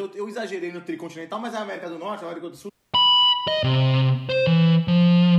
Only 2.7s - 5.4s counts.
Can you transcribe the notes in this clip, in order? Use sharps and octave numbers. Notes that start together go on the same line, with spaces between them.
B5
D#5
C3
C5
E3
F3